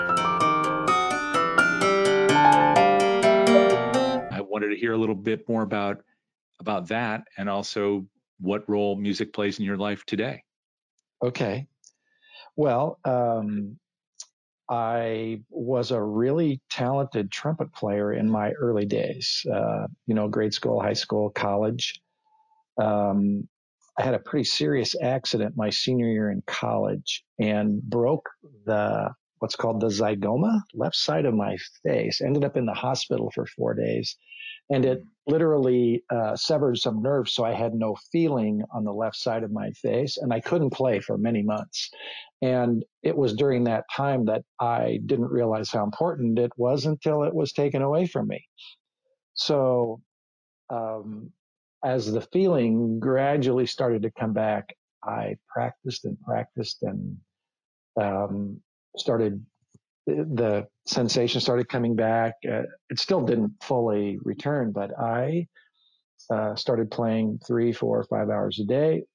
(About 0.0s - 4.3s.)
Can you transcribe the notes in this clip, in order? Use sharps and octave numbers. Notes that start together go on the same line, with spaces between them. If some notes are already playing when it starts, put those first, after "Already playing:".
Already playing: F2 F6
E6
D#3
D6
D#3 D6
F2
F#4 D#6
D4
E3 E6
D4 F6
G3 E6
D3
D3
A5
G#5
D2
A5
G3 F5
A#3
G3 E5
A#3
D5
B2
C4